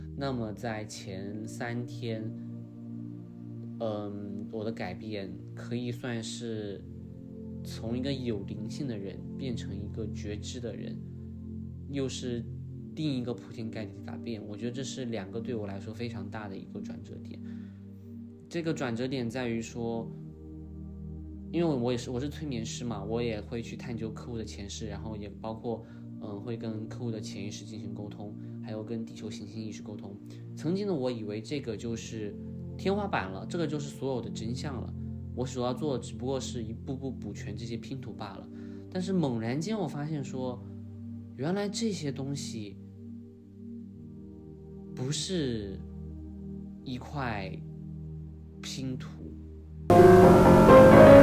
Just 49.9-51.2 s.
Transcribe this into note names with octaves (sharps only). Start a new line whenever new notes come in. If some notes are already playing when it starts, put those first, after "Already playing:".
Already playing: G#1 F3 F4
F#3
F1
F1
G#1 C4 C5
G#1 C#5
D#5
C#4 C#5